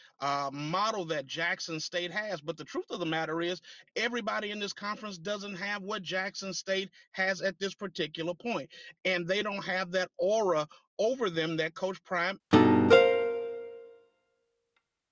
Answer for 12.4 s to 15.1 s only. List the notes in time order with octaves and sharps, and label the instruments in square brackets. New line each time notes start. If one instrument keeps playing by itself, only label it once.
[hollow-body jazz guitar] G2 B2 D#4 A4
A#4 C5 F5